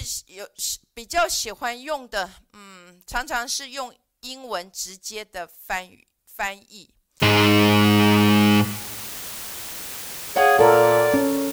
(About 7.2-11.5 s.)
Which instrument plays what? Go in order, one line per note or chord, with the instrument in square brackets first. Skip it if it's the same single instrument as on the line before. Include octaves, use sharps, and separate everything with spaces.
[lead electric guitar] G#2 G#3
[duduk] G#4 [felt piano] C#5 F5 F#5
[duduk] A#2 [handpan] A4 A#4 [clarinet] D5
[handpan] C#4